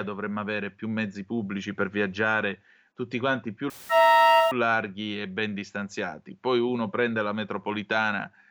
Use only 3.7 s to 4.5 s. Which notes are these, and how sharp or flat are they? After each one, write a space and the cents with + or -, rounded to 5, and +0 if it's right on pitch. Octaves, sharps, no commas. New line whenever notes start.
E5 +0 A#5 +0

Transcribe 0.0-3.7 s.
dovremmo avere più mezzi pubblici per viaggiare tutti quanti più